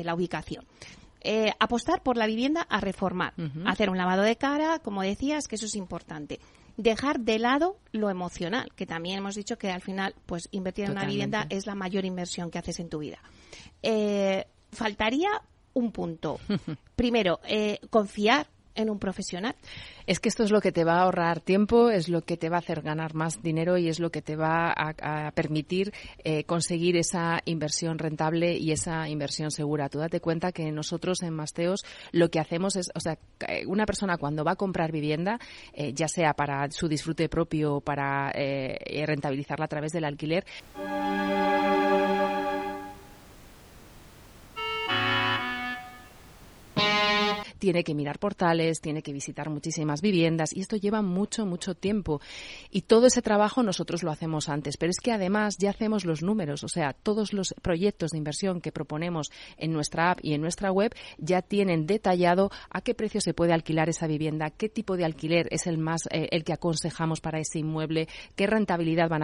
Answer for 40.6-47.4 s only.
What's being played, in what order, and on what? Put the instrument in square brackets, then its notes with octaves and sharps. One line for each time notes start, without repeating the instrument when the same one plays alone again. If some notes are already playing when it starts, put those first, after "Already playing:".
[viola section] G3 D4 G#5
[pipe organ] A4 A#5
A2 B3 C#4 F#4 B5
B3
[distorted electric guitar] G#3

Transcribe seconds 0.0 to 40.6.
la ubicación. Eh, apostar por la vivienda a reformar, hacer un lavado de cara, como decías, que eso es importante. Dejar de lado lo emocional, que también hemos dicho que al final, pues invertir en una vivienda es la mayor inversión que haces en tu vida. Eh, faltaría un punto. Primero, eh, confiar en un profesional. Es que esto es lo que te va a ahorrar tiempo, es lo que te va a hacer ganar más dinero y es lo que te va a, permitir eh, conseguir esa inversión rentable y esa inversión segura. Tú date cuenta que nosotros en Masteos lo que hacemos es, o sea, una persona cuando va a comprar vivienda, eh, ya sea para su disfrute propio o para eh, rentabilizarla a través del alquiler,